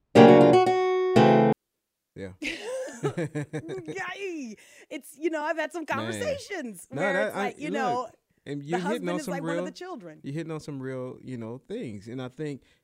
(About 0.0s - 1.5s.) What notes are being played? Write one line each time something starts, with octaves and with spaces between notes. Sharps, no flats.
D2 C#3 F#3 A#3 D4 G4
F#4
F4
F#4
F#4
C#3 E3 A3 C4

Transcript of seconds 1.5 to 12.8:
Yeah. Yay. it's you know I've had some conversations Man. where no, that, it's like I, you look, know and you're the husband on is some like real, one of the children. You're hitting on some real you know things, and I think